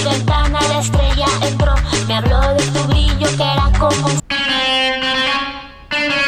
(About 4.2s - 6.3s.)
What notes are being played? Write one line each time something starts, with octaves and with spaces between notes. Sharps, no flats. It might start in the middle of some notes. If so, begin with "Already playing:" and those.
C#4
C4
C4
C4
C#4
D4
C#4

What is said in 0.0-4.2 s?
ventana la estrella entró, me habló de tu brillo que era como un